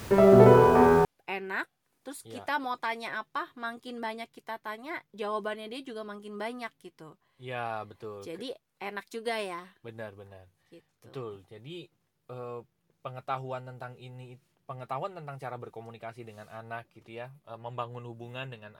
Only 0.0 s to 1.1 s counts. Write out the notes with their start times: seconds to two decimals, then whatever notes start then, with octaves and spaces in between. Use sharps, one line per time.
0.11 G3
0.18 E5
0.32 B2
0.40 A4
0.46 B4
0.53 E2
0.75 E2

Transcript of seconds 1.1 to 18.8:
enak. Terus Ya. kita mau tanya apa, makin banyak kita tanya, jawabannya dia juga makin banyak gitu. ya betul Jadi enak juga ya, benar-benar gitu. Betul. Jadi eh, pengetahuan tentang ini pengetahuan tentang cara berkomunikasi dengan anak gitu ya, eh, membangun hubungan dengan